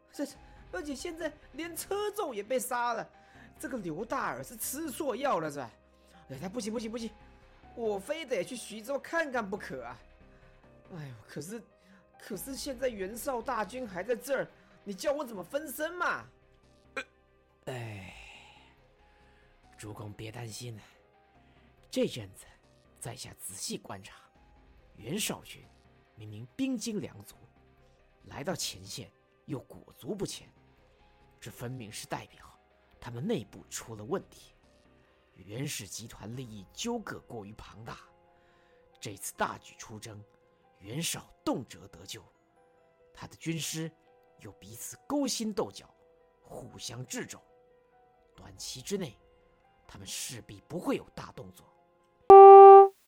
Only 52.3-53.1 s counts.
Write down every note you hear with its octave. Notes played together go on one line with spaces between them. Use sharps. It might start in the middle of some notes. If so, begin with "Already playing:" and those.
Already playing: G4